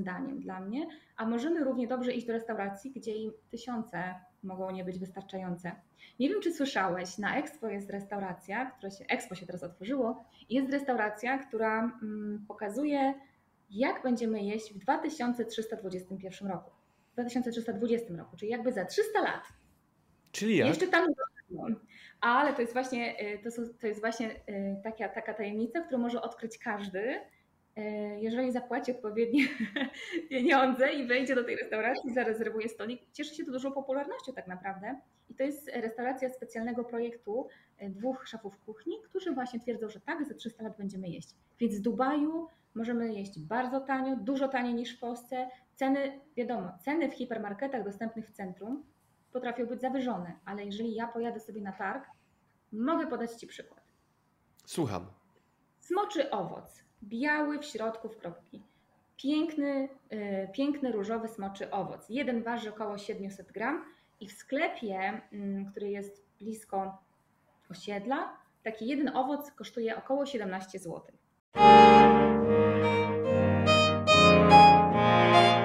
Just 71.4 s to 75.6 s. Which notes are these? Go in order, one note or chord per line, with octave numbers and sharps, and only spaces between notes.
D2 D3 G3 A#3 G#4
G#2 D#3 A#3
A#4
G2 D#3 A#3 C5
D#5
F2 D3 G#3 D#5
G#5
A#2 F3 G#3
F5